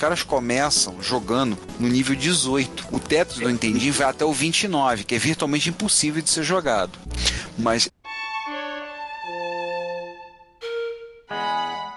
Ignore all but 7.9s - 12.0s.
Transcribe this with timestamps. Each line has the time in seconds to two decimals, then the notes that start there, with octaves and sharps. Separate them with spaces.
8.06 A5 C#6
8.49 D4 C#5
8.85 A5
9.26 F3
10.62 A#4
11.31 E2 G#3 G#4 F#5 B5